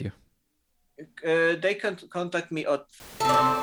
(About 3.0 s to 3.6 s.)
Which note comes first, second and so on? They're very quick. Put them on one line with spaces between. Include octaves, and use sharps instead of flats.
A4 C4 D4 C5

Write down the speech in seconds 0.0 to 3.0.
you? uh, they can contact me at,